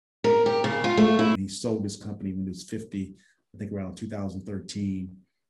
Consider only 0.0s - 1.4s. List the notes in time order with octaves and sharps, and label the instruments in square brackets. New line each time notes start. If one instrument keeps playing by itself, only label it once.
[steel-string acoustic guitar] A#4
G4
C#3
F4
A3
E4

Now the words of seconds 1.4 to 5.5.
He sold his company when he was 50, I think around 2013.